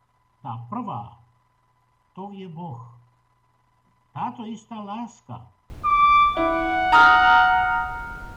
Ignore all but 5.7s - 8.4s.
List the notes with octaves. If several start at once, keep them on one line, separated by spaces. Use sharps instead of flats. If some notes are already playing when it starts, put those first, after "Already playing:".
D6
E4 F#5
A#5 D#6 F6